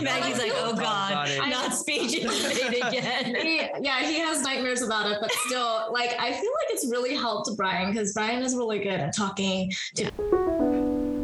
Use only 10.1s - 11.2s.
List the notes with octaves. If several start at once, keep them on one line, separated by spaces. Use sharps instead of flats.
G#4
F#4
E4
B3 D4